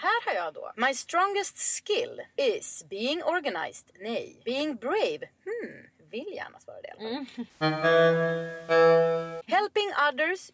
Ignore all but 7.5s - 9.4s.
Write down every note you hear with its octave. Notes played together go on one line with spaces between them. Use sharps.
D#3
E3
E3